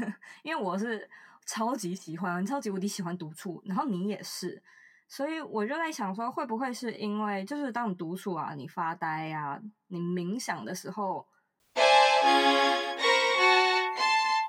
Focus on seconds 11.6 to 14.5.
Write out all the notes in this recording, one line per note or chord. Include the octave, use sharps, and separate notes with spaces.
C5 D5 E5 G#5 A5
C#4 F4 G#4 G#6
A#4 C5 B5 C#6 A#6
F#4 A5 A#6
A5 C6 C7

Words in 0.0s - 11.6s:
因为我是超级喜欢、超级无敌喜欢独处，然后你也是，所以我就在想说，会不会是因为就是当你独处啊，你发呆啊，你冥想的时候，